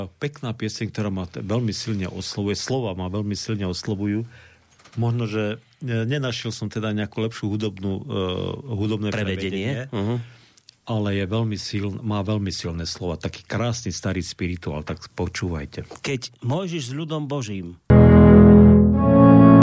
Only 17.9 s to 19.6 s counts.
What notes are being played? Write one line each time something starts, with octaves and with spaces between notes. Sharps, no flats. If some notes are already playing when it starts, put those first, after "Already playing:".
Already playing: E2 B2 G#3
A#2 F3 A3 C#4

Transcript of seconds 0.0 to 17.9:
pekná pieseň, ktorá ma veľmi silne oslovuje. Slova ma veľmi silne oslovujú. Možno, že uh, nenašiel som teda nejakú lepšiu hudobnú, uh, hudobné prevedenie. prevedenie. Uh-huh ale je veľmi siln, má veľmi silné slova. Taký krásny starý spirituál, tak počúvajte. Keď môžeš s ľudom Božím.